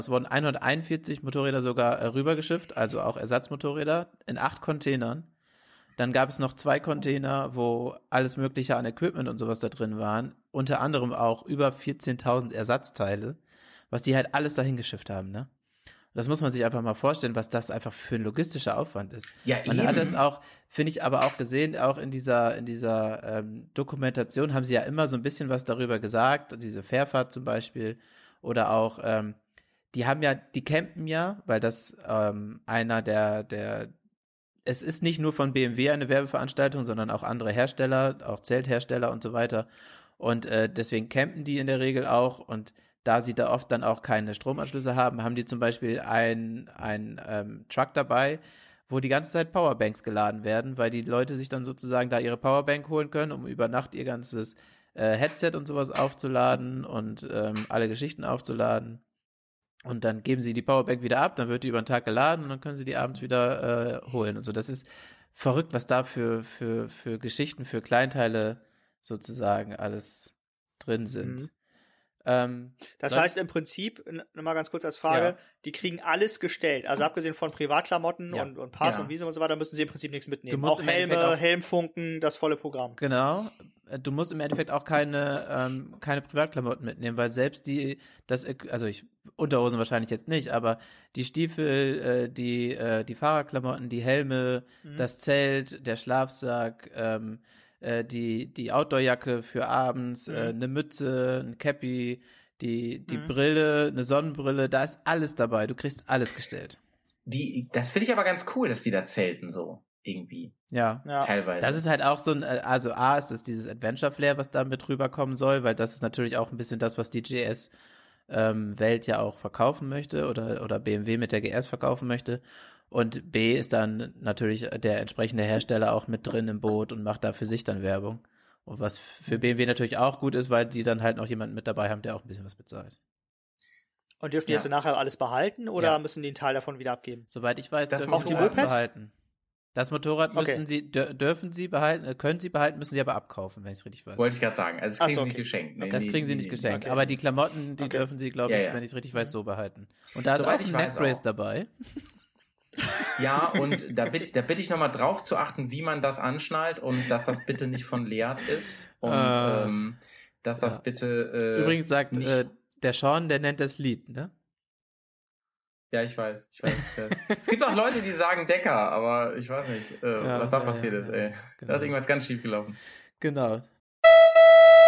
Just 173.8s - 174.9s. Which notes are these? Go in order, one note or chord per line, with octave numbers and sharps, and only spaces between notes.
E5
E5